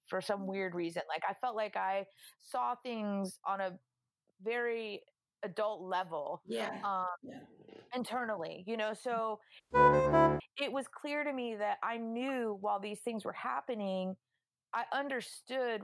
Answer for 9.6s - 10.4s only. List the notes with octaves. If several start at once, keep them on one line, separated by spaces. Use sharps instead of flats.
D2 B4
C5
D2
E4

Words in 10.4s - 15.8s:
it was clear to me that I knew while these things were happening, I understood